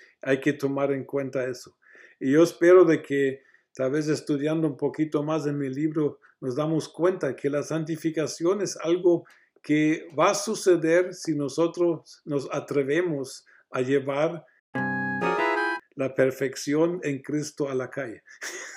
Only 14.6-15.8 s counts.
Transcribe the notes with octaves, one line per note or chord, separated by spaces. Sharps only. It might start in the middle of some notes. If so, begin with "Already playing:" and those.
G2 C3 G#5
F3 C#4 F#4 G#4 A#4 D5 D#6
E4 F4 B4 E5 A#5
G5 G#5 B5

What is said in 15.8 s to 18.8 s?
la perfección en Cristo a la calle.